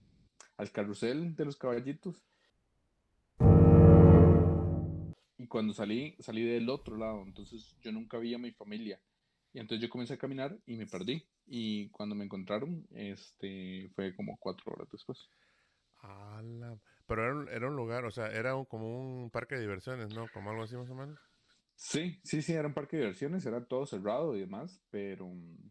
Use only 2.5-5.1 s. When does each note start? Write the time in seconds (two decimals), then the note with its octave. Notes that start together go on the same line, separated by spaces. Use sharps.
3.40 G#1 F2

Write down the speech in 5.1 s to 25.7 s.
y cuando salí, salí del otro lado. Entonces, yo nunca vi a mi familia. Y entonces yo comencé a caminar y me perdí. Y cuando me encontraron, este, fue como cuatro horas después. La- Pero era un, era un lugar, o sea, era un- como un parque de diversiones, ¿no? Como algo así más o menos. Sí, sí, sí, era un parque de diversiones, era todo cerrado y demás, pero,